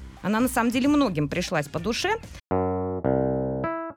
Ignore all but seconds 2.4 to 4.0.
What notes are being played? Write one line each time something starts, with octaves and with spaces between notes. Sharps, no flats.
F#2
C2
E4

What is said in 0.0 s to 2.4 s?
она на самом деле многим пришлась по душе.